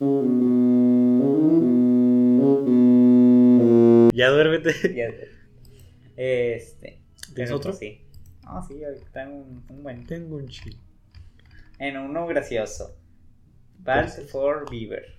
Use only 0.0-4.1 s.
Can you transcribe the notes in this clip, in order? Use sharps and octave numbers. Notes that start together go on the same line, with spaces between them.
C#3
B2
B2
C#3
D#3
E3
B2
C#3
B2
A#2